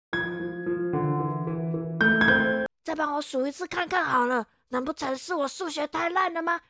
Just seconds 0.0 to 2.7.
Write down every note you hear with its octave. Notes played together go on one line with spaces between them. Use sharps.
F3 G#6
F3
F3
D3
E3
E3
E3
A3 G6
G#6
C4 G6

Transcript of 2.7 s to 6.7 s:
再帮我数一次看看好了。难不成是我数学太烂了吗？